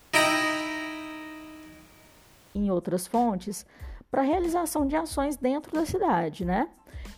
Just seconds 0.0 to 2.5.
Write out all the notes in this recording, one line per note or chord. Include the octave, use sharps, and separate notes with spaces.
D#4 E4 G5 A#5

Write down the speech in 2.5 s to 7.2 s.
em outras fontes para realização de ações dentro da cidade, né?